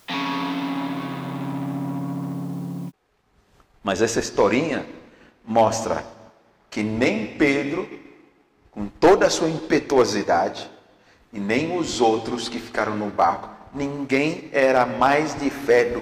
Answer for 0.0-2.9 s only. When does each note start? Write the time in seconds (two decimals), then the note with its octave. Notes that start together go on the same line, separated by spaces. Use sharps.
0.09 F2 C#3